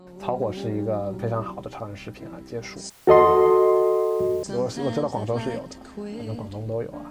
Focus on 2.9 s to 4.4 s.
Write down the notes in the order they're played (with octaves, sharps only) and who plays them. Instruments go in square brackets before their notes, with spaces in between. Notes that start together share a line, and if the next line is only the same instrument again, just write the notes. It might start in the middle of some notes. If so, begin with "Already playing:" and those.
[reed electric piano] F#4 A4 D#5 C6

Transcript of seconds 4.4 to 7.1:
我我知道广州是有的，反正广东都有啊。